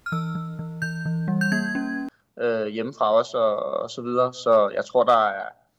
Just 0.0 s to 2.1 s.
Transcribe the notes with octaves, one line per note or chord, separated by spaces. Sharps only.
F6
E3 E6
E3
E3
E3 G6
E3
G3
G6
A#3 G#6
C#4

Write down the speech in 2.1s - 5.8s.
øh, hjemmefra også og, og så videre. Så jeg tror, der er,